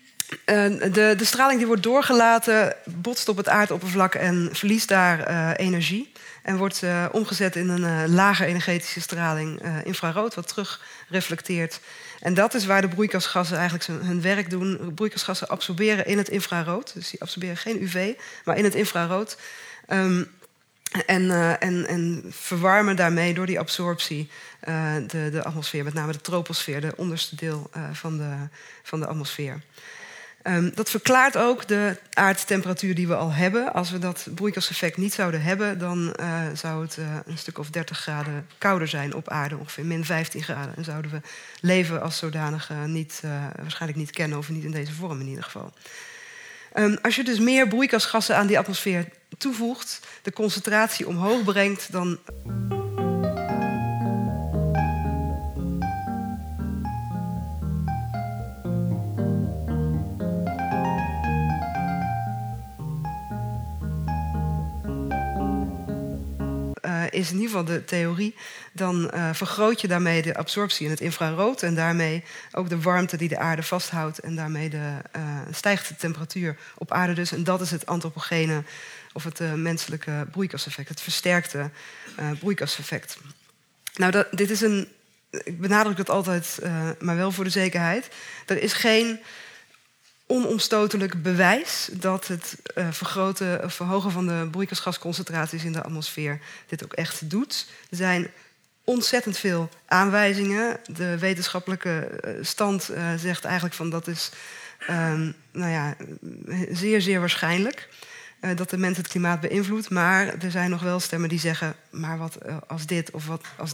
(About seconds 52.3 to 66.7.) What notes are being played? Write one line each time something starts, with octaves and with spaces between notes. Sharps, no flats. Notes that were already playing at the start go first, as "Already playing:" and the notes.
Already playing: C2
A#2 G3
G#2 G4
F3 A#3 G4
F2 D#5
F5
C3 G3 A#3 G#5
G#5
A#2
G3 A#3
D#2
D#3 G#3
G5
D#2 G#5
C#3 G#3
C#2
C#3 F3
G2 G5
G3 A#3
D#2
C#3 G3 A#3
A#2 G#5
F3 G#3
D#2
D#3 G3
A#2 G5
G#3 F5
C2
A#2 F3
G#2
D#3 G3 A#3
D#2
D#3 A#3
G2
F3 G#3
F2 F5
G5
C3 F3 G#3 G#5
A#5
D#2 G#5
D#3 A#3 G#5
F2 G5
F5
C#3 F3 G5
F5
A#2 G5
G#3
C2
C3 D#3
C2 G#5
A#2 G#3
D#2
D#3 G#3
D#2 G#5
D#3 G#3
C#2
C#3 G#3
C#2 G5
C#3 G3
F2
C#3 G#3
C#2
C#3 G#3